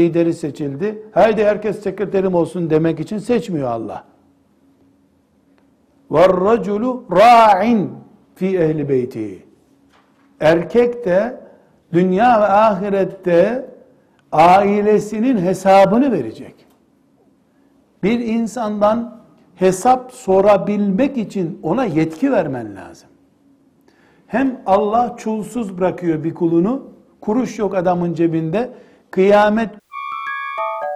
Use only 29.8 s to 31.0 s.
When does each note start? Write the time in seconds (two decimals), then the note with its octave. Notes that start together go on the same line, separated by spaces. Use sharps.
29.93 C#6 D6
30.12 E6
30.27 G#6
30.58 E5 A5 D#6
30.82 D5 F#5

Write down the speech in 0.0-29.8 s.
lideri seçildi. Haydi herkes sekreterim olsun demek için seçmiyor Allah. وَالرَّجُلُ رَاعٍ fi ehli beyti. Erkek de dünya ve ahirette ailesinin hesabını verecek. Bir insandan hesap sorabilmek için ona yetki vermen lazım. Hem Allah çulsuz bırakıyor bir kulunu, kuruş yok adamın cebinde, kıyamet